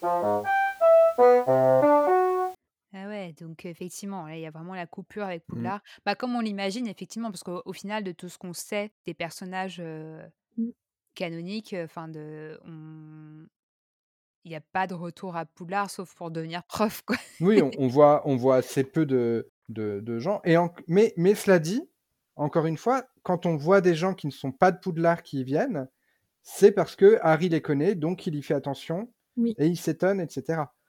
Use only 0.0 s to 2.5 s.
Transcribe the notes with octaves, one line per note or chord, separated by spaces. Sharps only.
F3
G#2
G5
E5
B3
C3
D4
F#4